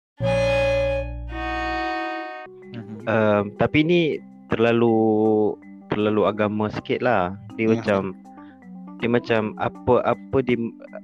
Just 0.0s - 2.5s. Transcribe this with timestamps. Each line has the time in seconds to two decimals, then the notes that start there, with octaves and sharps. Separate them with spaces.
0.20 A#1 D4 C#5 G#5
1.31 D#4 E4 F#4